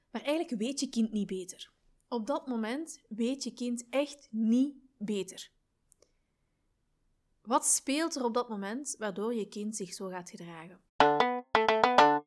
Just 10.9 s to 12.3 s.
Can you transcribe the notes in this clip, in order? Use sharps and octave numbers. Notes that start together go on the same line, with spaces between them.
D3 D4
B3
A3
A3
B3
D3 D4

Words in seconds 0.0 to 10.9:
Maar eigenlijk weet je kind niet beter. Op dat moment weet je kind echt niet beter. Wat speelt er op dat moment waardoor je kind zich zo gaat gedragen?